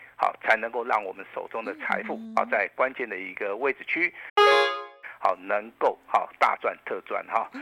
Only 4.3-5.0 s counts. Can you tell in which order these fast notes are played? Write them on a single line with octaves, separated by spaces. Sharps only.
G#4 A#4 C#5 F4